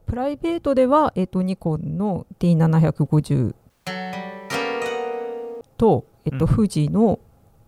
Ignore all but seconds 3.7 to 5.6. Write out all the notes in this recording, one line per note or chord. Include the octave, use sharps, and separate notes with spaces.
F#3 A4
G3
A#3 B3 C#4 G4 A4 A#4
D#5 F#5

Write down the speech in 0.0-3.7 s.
プライベートでは、えっとニコンの D750